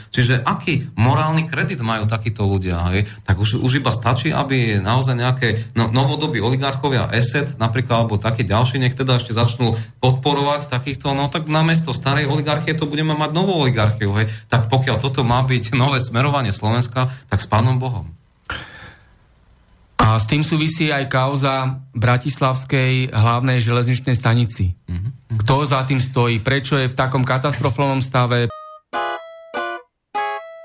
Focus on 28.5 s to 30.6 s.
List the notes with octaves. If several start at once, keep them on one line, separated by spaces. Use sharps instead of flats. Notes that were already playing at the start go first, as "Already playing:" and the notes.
Already playing: D#5
F4 G#4 B4 D5 E5
F4 G#4 B4 D5
G#4 C#5 E5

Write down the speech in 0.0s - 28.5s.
Čiže aký morálny kredit majú takíto ľudia, hej? Tak už, už iba stačí, aby naozaj nejaké no, novodobí oligarchovia ESET, napríklad, alebo takí ďalší, nech teda ešte začnú podporovať takýchto, no tak na namiesto starej oligarchie to budeme mať novú oligarchiu. Hej. Tak pokiaľ toto má byť nové smerovanie Slovenska, tak s pánom Bohom. A s tým súvisí aj kauza Bratislavskej hlavnej železničnej stanici. Mm-hmm. Kto za tým stojí? Prečo je v takom katastrofálnom stave?